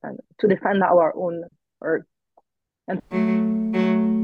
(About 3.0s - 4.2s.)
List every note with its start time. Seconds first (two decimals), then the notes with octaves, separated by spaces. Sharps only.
3.12 F#3 A3
3.73 F#3 A3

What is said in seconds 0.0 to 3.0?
uh, to defend our own Earth and